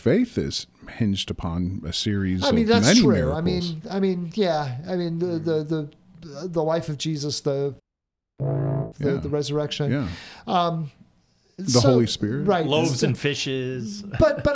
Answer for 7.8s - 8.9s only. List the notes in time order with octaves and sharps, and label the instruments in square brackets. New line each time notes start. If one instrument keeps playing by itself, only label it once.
[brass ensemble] A1 [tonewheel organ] C#3